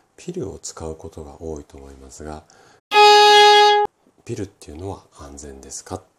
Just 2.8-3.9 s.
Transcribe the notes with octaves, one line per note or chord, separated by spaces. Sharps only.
G#4